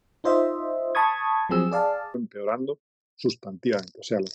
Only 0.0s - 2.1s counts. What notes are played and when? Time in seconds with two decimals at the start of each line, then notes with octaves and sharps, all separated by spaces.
0.24 D#4 F4 C5 D#5 E5
0.95 A5 B5 C#6 D#6 G#6
1.49 F3 F#3 C4 G#4 E6
1.72 G#4 D5 F5 A5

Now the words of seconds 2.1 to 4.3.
empeorando sustantivamente. O sea, los